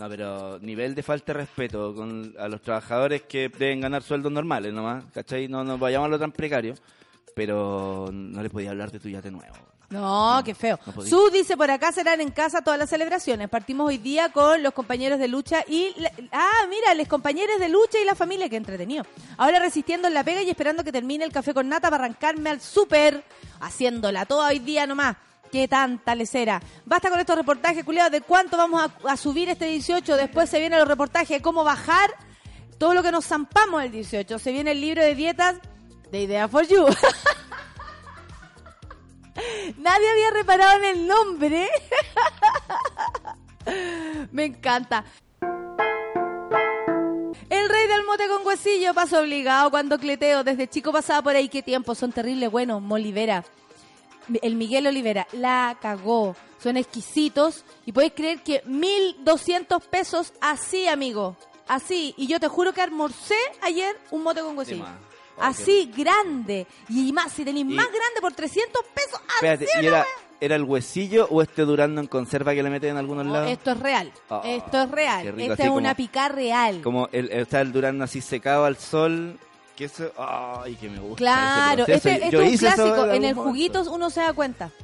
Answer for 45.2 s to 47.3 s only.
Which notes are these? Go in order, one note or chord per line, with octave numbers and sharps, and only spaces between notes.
F4
A4 E5 G#5 C6
F4
A4 E5 G#5 C6
E4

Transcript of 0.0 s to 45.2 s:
No, pero nivel de falta de respeto con a los trabajadores que deben ganar sueldos normales nomás, ¿cachai? No nos vayamos a lo tan precario, pero no le podía hablar de tu yate nuevo. No, qué feo. no. Su dice, por acá serán en casa todas las celebraciones. Partimos hoy día con los compañeros de lucha y... la- ah, mira, los compañeros de lucha y la familia, qué entretenido. Ahora resistiendo en la pega y esperando que termine el café con nata para arrancarme al súper, haciéndola toda hoy día nomás. Qué tanta lecera. Basta con estos reportajes, culiados, de cuánto vamos a, a subir este 18. Después se vienen los reportajes de cómo bajar todo lo que nos zampamos el 18. Se viene el libro de dietas de Idea for You. Nadie había reparado en el nombre. Me encanta.